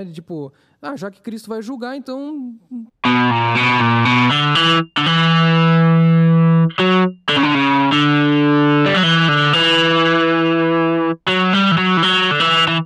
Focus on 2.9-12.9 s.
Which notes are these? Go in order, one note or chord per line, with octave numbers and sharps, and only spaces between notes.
B2
A#2
B2
A#2
B2
D3
E3
D3
E3
F#3
D3
C#3
D3
C#3
D3
G3
F#3
E3
D3
E3
F#3
G3
E3
F#3
E3
F#3
D3
E3
E3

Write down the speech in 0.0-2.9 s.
De tipo, ah, já que Cristo vai julgar, então